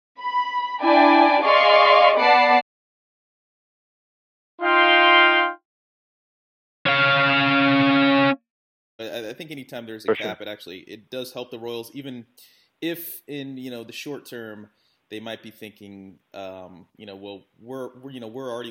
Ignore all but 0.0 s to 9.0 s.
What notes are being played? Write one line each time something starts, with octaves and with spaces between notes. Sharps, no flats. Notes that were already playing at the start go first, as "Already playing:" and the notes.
B5
D4 E4 D5 G5 G#5
G#4 D5 D#5 F5 C6 C#6
B3 D5 F#5 A5 B5 C7
D#4 F4 F5 G5 C6
C#4 F5